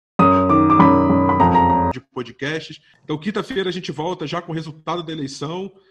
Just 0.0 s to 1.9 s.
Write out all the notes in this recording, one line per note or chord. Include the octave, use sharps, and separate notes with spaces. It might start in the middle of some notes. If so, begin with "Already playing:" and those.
F#2 D#6
D#3 D6
D6
F#2 B5
F#2
B5
F2 A#5
A#5
A#5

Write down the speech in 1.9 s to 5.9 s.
de podcasts. Então, quinta-feira a gente volta já com o resultado da eleição